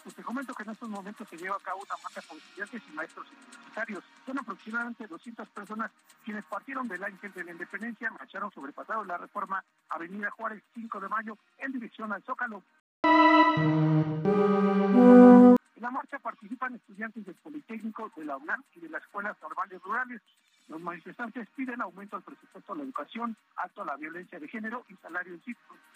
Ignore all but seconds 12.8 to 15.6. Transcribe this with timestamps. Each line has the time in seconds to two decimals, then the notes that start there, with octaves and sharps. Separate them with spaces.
13.04 D#4 E5 B5
13.57 D#3
14.25 G3 G#4
14.93 B3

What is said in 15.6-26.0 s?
En la marcha participan estudiantes del Politécnico, de la UNAM y de las escuelas normales rurales. Los manifestantes piden aumento al presupuesto a la educación, alto a la violencia de género y salario en ciclo.